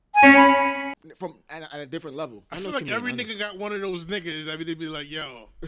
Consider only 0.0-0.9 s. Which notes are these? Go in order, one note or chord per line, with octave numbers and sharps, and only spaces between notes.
G#5
C#4
B5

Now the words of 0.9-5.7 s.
From at, a, at a different level. I know feel like every mean. Nigga got one of those niggas I mean, they be like, yo,